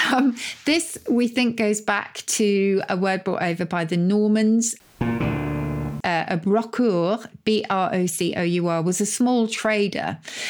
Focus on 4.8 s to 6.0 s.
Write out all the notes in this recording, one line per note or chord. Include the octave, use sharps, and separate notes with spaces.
A#2
D2 A#2 D3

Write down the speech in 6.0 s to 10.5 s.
Uh, a brocour, B R O C O U R, was a small trader.